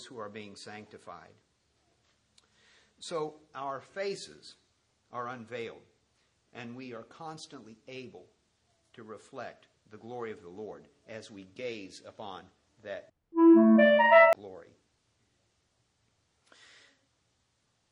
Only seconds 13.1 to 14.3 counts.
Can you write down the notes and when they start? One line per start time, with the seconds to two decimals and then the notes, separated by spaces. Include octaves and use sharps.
13.35 E4
13.55 A3
13.78 D5
13.99 A#5
14.12 E5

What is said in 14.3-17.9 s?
glory.